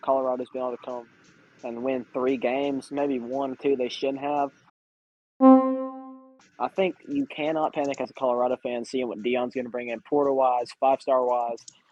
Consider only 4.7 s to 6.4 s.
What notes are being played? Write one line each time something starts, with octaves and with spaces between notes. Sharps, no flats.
C4